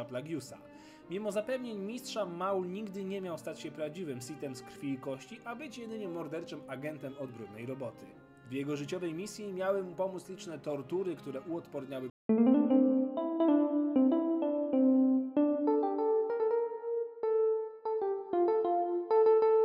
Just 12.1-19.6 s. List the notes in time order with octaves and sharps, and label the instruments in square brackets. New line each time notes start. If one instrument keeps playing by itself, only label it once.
[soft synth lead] A3
A#3
C4
D4
C4
E4
E4
D4
C4
E4
D4
C4
D4
A4
G4
A4
A#4
A4
A#4
A4
A4
G4
F4
A4
F4
A4
A4
A4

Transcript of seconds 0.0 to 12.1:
Plagiusa. Mimo zapewnień mistrza, Maul nigdy nie miał stać się prawdziwym Sithem z krwi i kości, a być jedynie morderczym agentem od brudnej roboty. W jego życiowej misji miały mu pomóc liczne tortury, które uodporniały